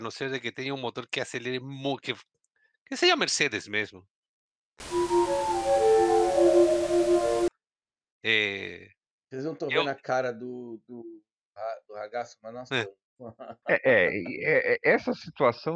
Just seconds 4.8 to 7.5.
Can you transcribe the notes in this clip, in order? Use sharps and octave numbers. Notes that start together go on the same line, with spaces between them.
F4 B5
F4 A#5
C#5 A5
F4
G5
C#5
A4 G5
F4
F#5
C#5
F4 D5
D#5
F4 D5
F4 D#5
D5
F4 D#5
D5
F4 D#5
A#4 D5